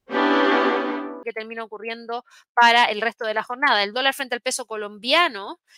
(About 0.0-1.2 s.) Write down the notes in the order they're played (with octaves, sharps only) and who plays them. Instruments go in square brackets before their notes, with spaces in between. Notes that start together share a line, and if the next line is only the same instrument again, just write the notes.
[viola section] B3 C#4 D4 E4 G4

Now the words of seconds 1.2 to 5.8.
que termina ocurriendo para el resto de la jornada. El dólar frente al peso colombiano